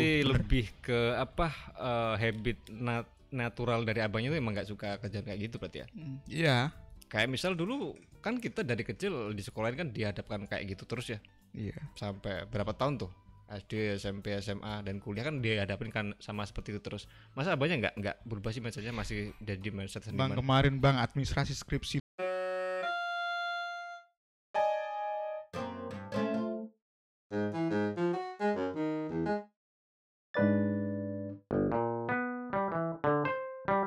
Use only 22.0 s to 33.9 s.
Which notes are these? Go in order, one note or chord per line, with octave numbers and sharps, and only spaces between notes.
F#3
F5
D5 D#5 G#5 A5
F#2 A#3 C4
G2
A3 C4 C#4
F4
G#2
E3
G#2
F3
F#4
G#3
F#2
D#3
E2
G#3
G#2 D4 B4 D5 A6
G1
A#2
B3
G3
E3
D3
C5
G3